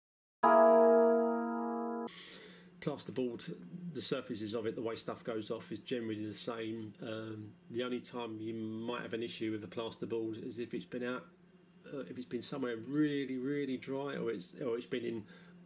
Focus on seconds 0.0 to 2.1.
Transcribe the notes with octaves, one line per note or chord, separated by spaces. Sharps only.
A#3 E4 G#4 A#4